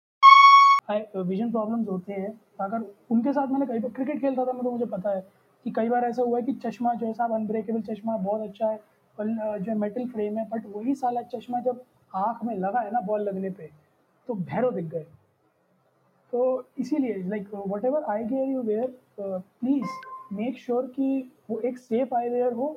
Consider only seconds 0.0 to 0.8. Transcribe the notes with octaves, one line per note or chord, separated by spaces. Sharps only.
C#6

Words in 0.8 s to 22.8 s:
विजन प्रॉब्लम्स होते हैं अगर उनके साथ मैंने कई बार क्रिकेट खेलता था मैं तो मुझे पता है कि कई बार ऐसा हुआ है कि चश्मा जो है साहब अनब्रेकेबल चश्मा बहुत अच्छा है और जो मेटल फ्रेम है बट वही साला चश्मा जब आँख में लगा है ना बॉल लगने पे तो भैरो दिख गए। तो इसीलिए like whatever eye gear you wear please make sure कि वो एक सेफ़ आई वेयर हो